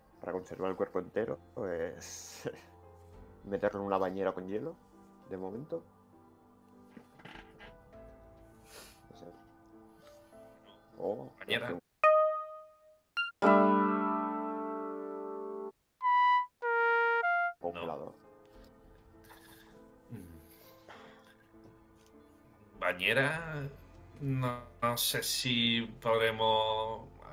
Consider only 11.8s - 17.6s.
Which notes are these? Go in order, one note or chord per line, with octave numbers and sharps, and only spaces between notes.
D#5
F6
G3 A3 D4 E5
B5
A#4
F5